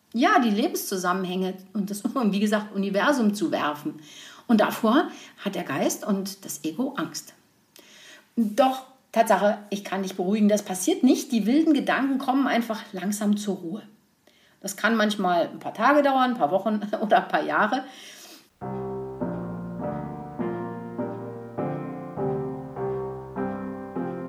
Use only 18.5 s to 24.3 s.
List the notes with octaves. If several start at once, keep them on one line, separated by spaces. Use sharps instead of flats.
C2 C3 G3
A#1 A#2 F3 D4
D2 D3 A#3
A#2 F3 A#3 F4
A#2 G3 D4 A#4
D3 F3 C4
D2 C3 G3 C4
C2 C3 G3
G2 G3 C4 G4
C3 F3 C4